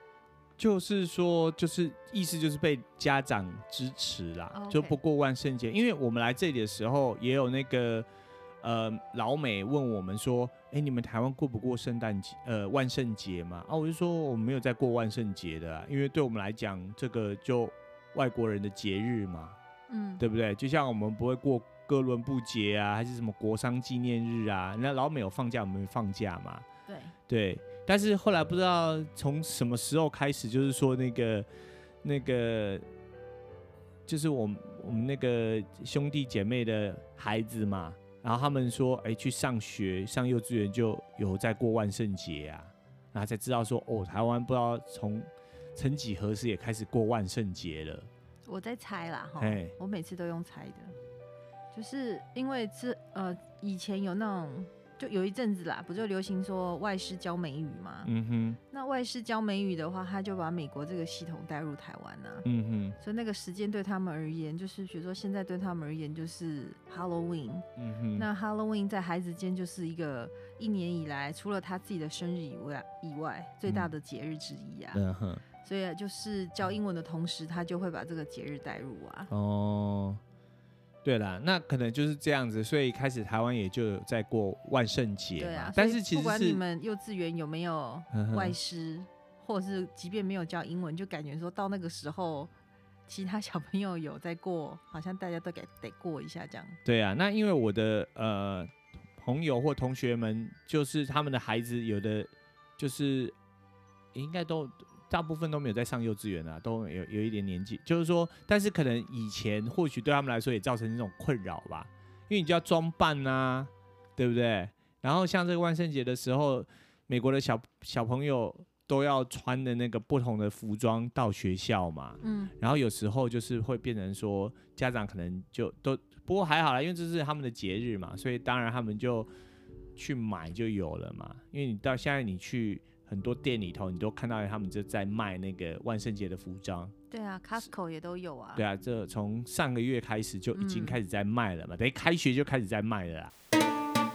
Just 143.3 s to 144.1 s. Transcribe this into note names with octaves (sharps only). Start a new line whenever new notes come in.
D#4
D4
D4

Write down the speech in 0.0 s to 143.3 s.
就是说就是意思就是被家长支持啦，oh, okay. 就不过万圣节。因为我们来这里的时候，也有那个呃老美问我们说，哎，你们台湾过不过圣诞节呃万圣节嘛？啊，我就说我们没有在过万圣节的啊，因为对我们来讲，这个就。外国人的节日嘛，嗯，对不对？就像我们不会过哥伦布节啊，还是什么国殇纪念日啊？那老美有放假，我们放假嘛？对对。但是后来不知道从什么时候开始，就是说那个那个，就是我们我们那个兄弟姐妹的孩子嘛，然后他们说，哎，去上学上幼稚园就有在过万圣节啊，然后才知道说，哦，台湾不知道从。曾几何时也开始过万圣节了。我在猜啦，哈，我每次都用猜的，就是因为这呃以前有那种 就有一阵子啦，不就流行说外师教美语嘛，嗯哼，那外师教美语的话，他就把美国这个系统带入台湾啊，嗯哼，所以那个时间对他们而言，就是比如说现在对他们而言就是 Halloween，嗯哼，那 Halloween 在孩子间就是一个一年以来除了他自己的生日以外以外最大的节日之一啊，嗯哼。所以就是教英文的同时，他就会把这个节日带入啊。哦，对了，那可能就是这样子，所以开始台湾也就有在过万圣节。对啊，但是其实不管你们幼稚园有没有外师，或者是即便没有教英文，就感觉说到那个时候，其他小朋友有在过，好像大家都得得过一下这样。对啊，那因为我的呃朋友或同学们，就是他们的孩子有的就是应该都。大部分都没有在上幼稚园啊，都有有一点年纪，就是说，但是可能以前或许对他们来说也造成这种困扰吧，因为你就要装扮呐，对不对？然后像这个万圣节的时候，美国的小小朋友都要穿的那个不同的服装到学校嘛，嗯，然后有时候就是会变成说家长可能就都，不过还好啦，因为这是他们的节日嘛，所以当然他们就去买就有了嘛，因为你到现在你去。很多店里头，你都看到他们就在卖那个万圣节的服装。对啊，Costco 也都有啊。对啊，这从上个月开始就已经开始在卖了嘛，嗯、等于开学就开始在卖了啦。